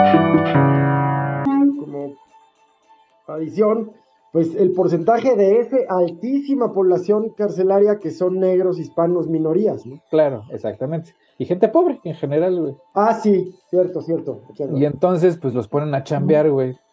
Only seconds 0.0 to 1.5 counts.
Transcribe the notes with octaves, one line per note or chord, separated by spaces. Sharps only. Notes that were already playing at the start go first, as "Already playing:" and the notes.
Already playing: G2 D5 F#5
E3
E3
C#3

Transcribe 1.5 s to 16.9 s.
como adición, pues el porcentaje de esa altísima población carcelaria que son negros, hispanos, minorías, ¿no? Claro, exactamente. Y gente pobre en general, güey. Ah, sí, cierto, cierto. cierto. Y entonces, pues los ponen a chambear, güey,